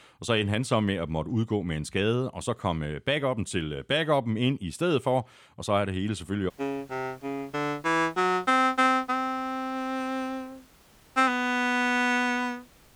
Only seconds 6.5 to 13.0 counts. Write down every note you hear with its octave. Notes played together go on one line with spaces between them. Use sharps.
C#3
C3
C#3
D3
E3
F#3
C4
C4
C4
C4
B3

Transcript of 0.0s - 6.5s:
Og så endte han så med at måtte udgå med en skade, og så kom øh, backupen til øh, backupen ind i stedet for, og så er det hele selvfølgelig